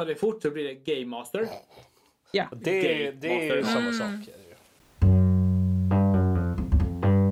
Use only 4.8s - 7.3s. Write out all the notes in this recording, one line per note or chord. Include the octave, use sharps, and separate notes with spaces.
F#2
G2
F#2
F2
F2
E2
F2
G2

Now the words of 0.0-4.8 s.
det fort så blir det Game Master. Ja. Det, Game det är ju Master. samma sak.